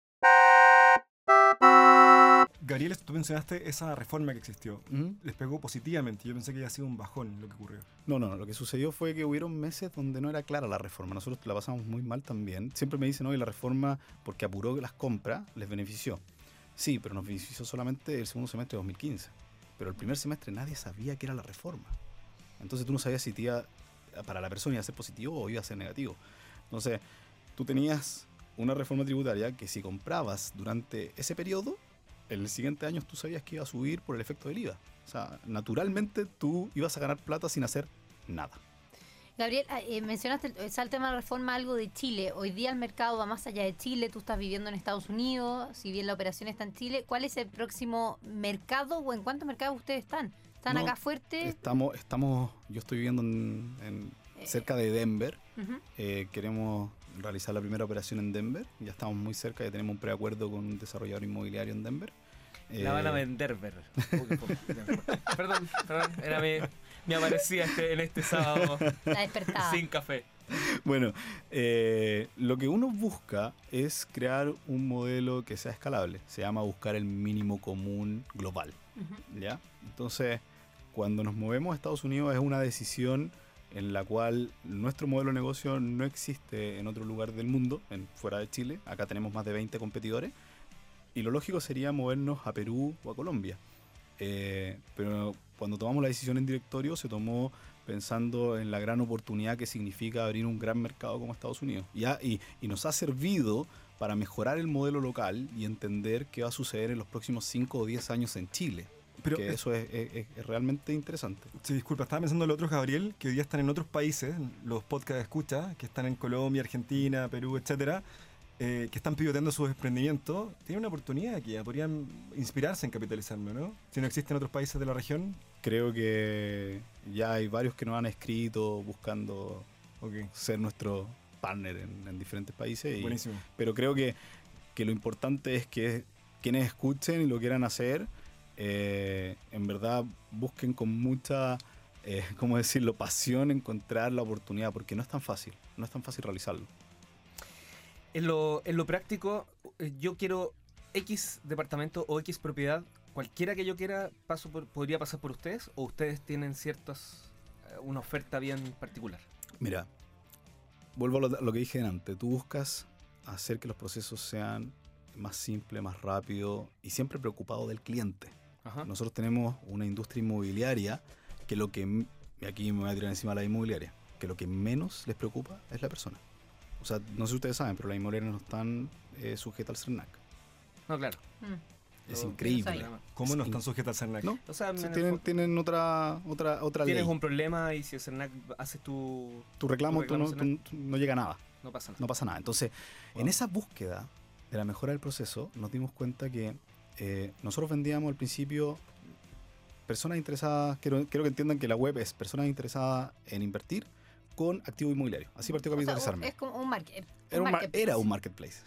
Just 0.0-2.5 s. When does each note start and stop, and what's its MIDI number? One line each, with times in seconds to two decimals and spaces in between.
0.23 0.96 72
0.23 0.96 78
0.23 0.96 79
0.23 0.96 82
1.28 1.52 67
1.28 1.52 76
1.62 2.43 60
1.62 2.43 66
1.62 2.43 83
1.62 2.43 88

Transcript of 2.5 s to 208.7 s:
Gabriel, tú mencionaste esa reforma que existió. Ujú. Les pegó positivamente. Yo pensé que había sido un bajón lo que ocurrió. No, no, no. Lo que sucedió fue que hubieron meses donde no era clara la reforma. Nosotros la pasamos muy mal también. Siempre me dicen, hoy la reforma, porque apuró las compras, les benefició. Sí, pero nos benefició solamente el segundo semestre de 2015. Pero el primer semestre nadie sabía que era la reforma. Entonces tú no sabías si te iba, para la persona iba a ser positivo o iba a ser negativo. Entonces, tú tenías una reforma tributaria que si comprabas durante ese periodo, el siguiente año tú sabías que iba a subir por el efecto del IVA. O sea, naturalmente tú ibas a ganar plata sin hacer nada. Gabriel, ah, eh, mencionaste el, el tema de la reforma algo de Chile. Hoy día el mercado va más allá de Chile. Tú estás viviendo en Estados Unidos, si bien la operación está en Chile. ¿Cuál es el próximo mercado o en cuántos mercados ustedes están? ¿Están No, acá fuertes? Estamos, estamos, yo estoy viviendo en, en- Eh. cerca de Denver. Eh, queremos realizar la primera operación en Denver. Ya estamos muy cerca, ya tenemos un preacuerdo con un desarrollador inmobiliario en Denver. La van a Eh, vender, ver. perdón, perdón, era mi, me aparecía este, en este sábado La despertada. sin café. Bueno, eh, lo que uno busca es crear un modelo que sea escalable. Se llama buscar el mínimo común global. ¿ya? Entonces, cuando nos movemos a Estados Unidos es una decisión en la cual nuestro modelo de negocio no existe en otro lugar del mundo, en, fuera de Chile. Acá tenemos más de 20 competidores. Y lo lógico sería movernos a Perú o a Colombia. Eh, pero cuando tomamos la decisión en directorio se tomó pensando en la gran oportunidad que significa abrir un gran mercado como Estados Unidos. ¿ya? Y, y nos ha servido para mejorar el modelo local y entender qué va a suceder en los próximos 5 o 10 años en Chile. Pero que es- eso es, es- es realmente interesante. Sí, disculpa, estaba pensando en los otros, Gabriel, que hoy día están en otros países, los podcasts de escucha, que están en Colombia, Argentina, Perú, etcétera, eh, que están pivoteando sus emprendimientos. Tienen una oportunidad aquí, podrían inspirarse en capitalizarme, ¿no? Si no existen otros países de la región, Creo que ya hay varios que nos han escrito buscando ser nuestro partner en, en diferentes países. y- buenísimo. pero creo que, que lo importante es que quienes escuchen y lo quieran hacer, eh, en verdad busquen con mucha, eh, ¿cómo decirlo?, pasión encontrar la oportunidad, porque no es tan fácil, no es tan fácil realizarlo. En lo, en lo práctico, eh, yo quiero X departamento o X propiedad, cualquiera que yo quiera, paso por- podría pasar por ustedes o ustedes tienen ciertas, eh, una oferta bien particular. Mira, vuelvo a lo, lo que dije antes, tú buscas hacer que los procesos sean más simples, más rápido y siempre preocupado del cliente. Ajá. Nosotros tenemos una industria inmobiliaria que lo que, aquí me voy a tirar encima de la inmobiliaria, que lo que menos les preocupa es la persona. O sea, no sé si ustedes saben, pero las inmobiliarias no están eh, sujetas al CERNAC. No, claro. Mm. Es increíble. ¿Cómo no están sujetas al CERNAC? ¿No? O sea, Sí, tienen, tienen otra, otra, otra ley. tienes un problema y si el CERNAC haces tu... Tu reclamo, tu tú no, tú- no llega a nada. No pasa nada. no pasa nada. Entonces, en esa búsqueda de la mejora del proceso, nos dimos cuenta que eh, nosotros vendíamos al principio personas interesadas, quiero, quiero que entiendan que la web es personas interesadas en invertir con activo inmobiliario. Así partió O sea, Capitalizarme. es como un, market, era, un mar- marketplace. era un marketplace.